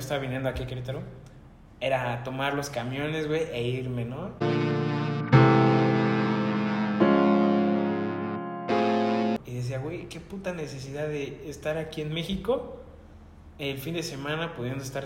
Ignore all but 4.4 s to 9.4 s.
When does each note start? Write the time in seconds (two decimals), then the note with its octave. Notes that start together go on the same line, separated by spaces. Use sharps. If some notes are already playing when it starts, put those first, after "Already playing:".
Already playing: A#2 D3 F3 A3 D4
5.32 G#2 C3 E3 A3
7.00 F3 G#3 C#4 F4
8.69 A2 C4 F4 G#4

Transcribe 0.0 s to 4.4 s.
estaba viniendo aquí a Querétaro, era tomar los camiones, güey, e irme, ¿no?